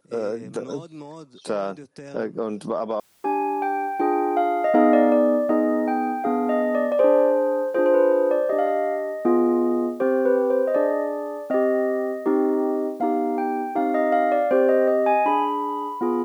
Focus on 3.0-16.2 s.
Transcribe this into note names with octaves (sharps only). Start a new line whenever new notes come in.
D4 G4 G#5
G5
D4 F4 G#4 G5
F5
D#5
B3 D#4 G#4 F5
D5
D5
B3 D#4 G#4 D#5
G5
B3 D4 G#4 F5
D#5
D5
D5
D4 G#4 C5
D4 F4 G#4 C5
C5
B4
C5
D5
D4 G4 D#5
F5
D#5
B3 F4 G#4
C4 G4 C5
B4
C5
D#5
D4 G#4 D5
C4 G4 D#5
C4 D#4 G4
B3 D#4 G4 F5
G5
C4 D#4 G4 F5
D#5
F5
D5
C4 G4 C5
D#5
D#5
G#5
D4 G#4 B5
B3 F4 G#4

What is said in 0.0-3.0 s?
äh, da, und aber